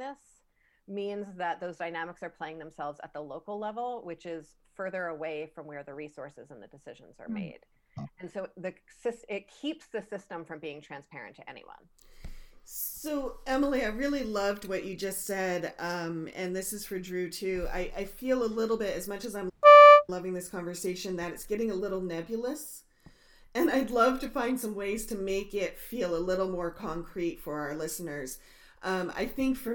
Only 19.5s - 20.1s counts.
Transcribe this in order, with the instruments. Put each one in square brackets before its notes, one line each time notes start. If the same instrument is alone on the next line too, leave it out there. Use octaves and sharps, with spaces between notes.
[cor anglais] D5